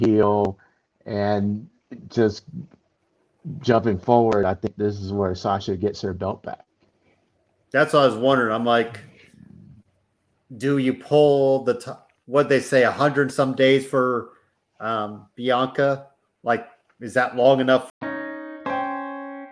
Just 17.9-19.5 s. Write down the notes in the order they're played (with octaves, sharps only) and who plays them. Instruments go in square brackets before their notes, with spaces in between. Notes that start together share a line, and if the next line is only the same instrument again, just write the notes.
[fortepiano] C#4 [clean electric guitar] D#4
[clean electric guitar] C#4 [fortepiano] C5 G5